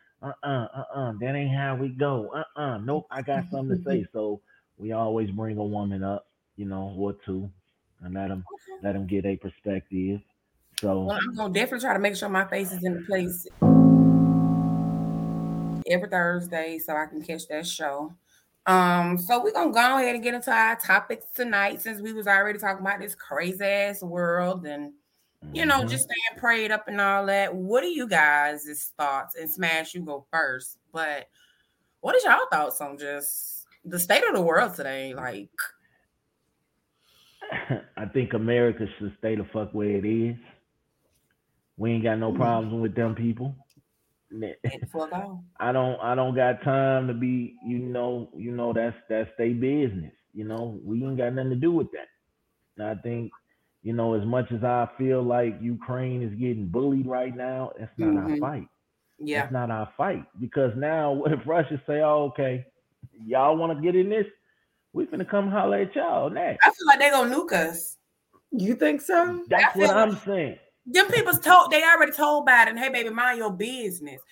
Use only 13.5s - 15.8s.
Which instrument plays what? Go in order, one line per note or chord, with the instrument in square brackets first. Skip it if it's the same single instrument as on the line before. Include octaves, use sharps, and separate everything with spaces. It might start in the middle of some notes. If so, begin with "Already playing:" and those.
[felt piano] A1 C4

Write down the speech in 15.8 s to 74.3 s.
every Thursday so I can catch that show. Um, so we're gonna go ahead and get into our topics tonight since we was already talking about this crazy ass world and you know, mm-hmm. just staying prayed up and all that. What are you guys' thoughts? And Smash, you go first. But what is y'all thoughts on just the state of the world today? Like, I think America should stay the fuck where it is. We ain't got no mm-hmm. problems with them people. I don't I don't got time to be, you know, you know, that's that's their business. You know, we ain't got nothing to do with that. And I think, you know, as much as I feel like Ukraine is getting bullied right now, it's not mm-hmm. our fight. Yeah. It's not our fight. Because now if Russia say, oh, okay, y'all want to get in this, we finna come holler at y'all next. I feel like they gonna nuke us. You think so? That's what I'm saying. Them people's told they already told Biden, hey baby, mind your business.